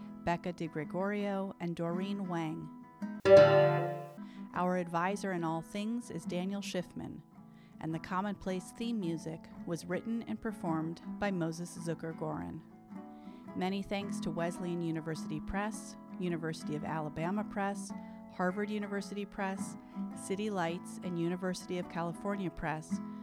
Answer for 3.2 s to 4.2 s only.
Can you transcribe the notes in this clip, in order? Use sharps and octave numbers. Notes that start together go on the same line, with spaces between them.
G3
D3 F3